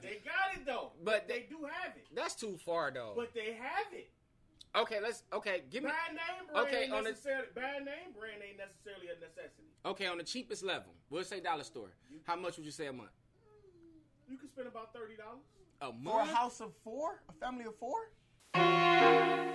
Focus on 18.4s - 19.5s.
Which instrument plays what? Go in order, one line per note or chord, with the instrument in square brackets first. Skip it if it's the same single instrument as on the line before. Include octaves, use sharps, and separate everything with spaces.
[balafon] E3 [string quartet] F4 F#4
[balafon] C#4 A#4 G5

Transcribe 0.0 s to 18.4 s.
They got it though. But they, they- do have it. That's too far, though. But they have it. Okay, let's. Okay, give me. Brand name brand Okay, on the- necessarily bad name brand ain't necessarily a necessity. Okay, on the cheapest level, we'll say dollar store. How much would you say a month? You can spend about thirty dollars. A For a house of four, a family of four.